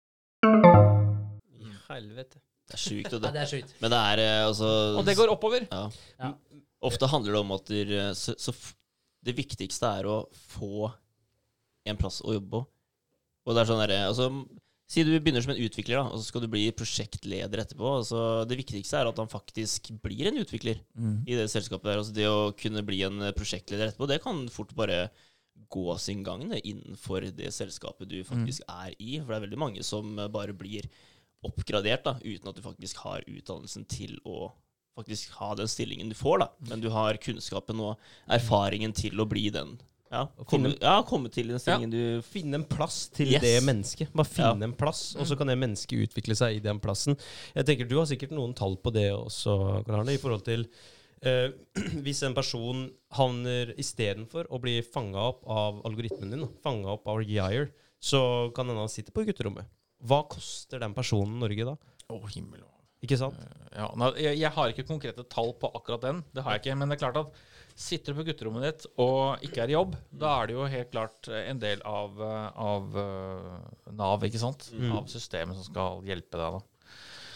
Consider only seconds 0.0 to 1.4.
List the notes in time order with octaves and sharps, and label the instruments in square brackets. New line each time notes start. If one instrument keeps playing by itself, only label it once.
[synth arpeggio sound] A3
G#3
F3
G#2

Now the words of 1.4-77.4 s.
Helvete. Det er sjukt, det. Ja, det er sjukt. Men det er eh, altså Og det går oppover. Ja. Ja. Ofte handler det om at der, så, så det viktigste er å få en plass å jobbe på. Og det er sånn derre altså, Si du begynner som en utvikler, da, og så skal du bli prosjektleder etterpå. Altså, det viktigste er at han faktisk blir en utvikler i det selskapet der. Altså, det å kunne bli en prosjektleder etterpå, det kan fort bare gå sin gang det, innenfor det selskapet du faktisk er i. For det er veldig mange som bare blir oppgradert da, uten at du faktisk har utdannelsen til å faktisk ha den stillingen du får, da. Men du har kunnskapen og erfaringen til å bli den. Ja, komme, ja, komme til den stillingen du Finne en plass til Yes. det mennesket. Bare finne Ja. en plass, og så kan det mennesket utvikle seg i den plassen. Jeg tenker Du har sikkert noen tall på det også, Karl Arne, i forhold til eh, Hvis en person havner istedenfor å bli fanga opp av algoritmen din, fanga opp av Geir, så kan hende han sitte på gutterommet. Hva koster den personen Norge da? Å, himmel Ikke sant? Ja, jeg, jeg har ikke konkrete tall på akkurat den, det har jeg ikke. Men det er klart at sitter du på gutterommet ditt og ikke er i jobb, da er det jo helt klart en del av, eh, av eh, Nav, ikke sant? Av systemet som skal hjelpe deg, da.